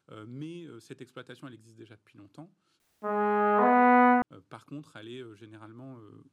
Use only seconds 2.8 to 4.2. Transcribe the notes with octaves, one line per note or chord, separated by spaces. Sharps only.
G#3
B3